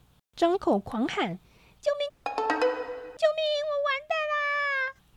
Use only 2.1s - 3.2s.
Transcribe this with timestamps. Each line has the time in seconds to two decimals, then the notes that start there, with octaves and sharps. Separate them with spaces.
2.26 G#5
2.38 A4
2.50 D#4
2.62 B4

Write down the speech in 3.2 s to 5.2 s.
救命！我完蛋啦！”